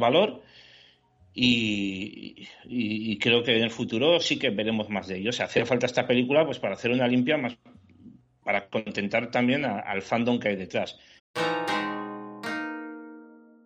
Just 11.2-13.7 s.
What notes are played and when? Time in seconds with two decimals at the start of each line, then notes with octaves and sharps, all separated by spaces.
11.36 B2 E3 F3 D#4 A4 A#5
11.67 B2 G#3 C4 C#4 D#4 G#4
12.43 A#3 D#4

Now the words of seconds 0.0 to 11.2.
valor y, creo que en el futuro sí que veremos más de ellos. Hace falta esta película pues para hacer una limpia más para contentar también al fandom que hay detrás.